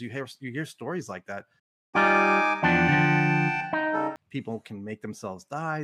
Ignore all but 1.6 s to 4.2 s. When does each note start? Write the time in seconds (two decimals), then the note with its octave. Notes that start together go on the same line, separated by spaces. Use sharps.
1.95 G3 D#4 F4 G#5 D6
2.63 E2 F3 D4 F#5 G5 A5
2.88 D3 F3
3.73 D#4
3.93 C#3 G3 A4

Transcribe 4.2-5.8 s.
People can make themselves die.